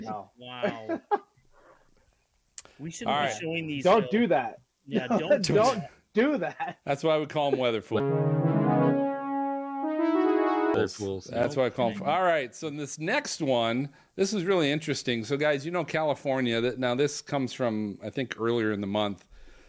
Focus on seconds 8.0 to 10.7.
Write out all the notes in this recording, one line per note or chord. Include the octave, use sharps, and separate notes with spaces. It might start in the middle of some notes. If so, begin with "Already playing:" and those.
Already playing: C#3
D#3
D#3
E3
G#3
B3
C#4
D#4
E4
F#4
G#4
F#4
F#4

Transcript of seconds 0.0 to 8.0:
no. Wow. We shouldn't All be right. showing these. Don't Phil. do that. Yeah, don't do Don't that. Do that. That's why we call them weather fools.